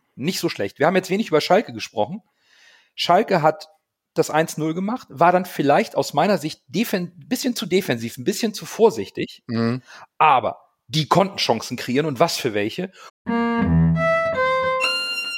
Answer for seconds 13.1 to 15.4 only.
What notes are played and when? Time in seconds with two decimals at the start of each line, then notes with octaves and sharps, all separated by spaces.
13.28 A#3
13.66 E2
13.97 E5
14.36 C5
14.81 F6